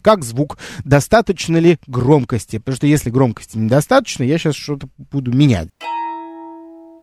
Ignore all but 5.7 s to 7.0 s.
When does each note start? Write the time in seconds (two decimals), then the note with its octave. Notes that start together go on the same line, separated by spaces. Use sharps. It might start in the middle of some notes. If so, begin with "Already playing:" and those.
5.81 E4 G#5 A#5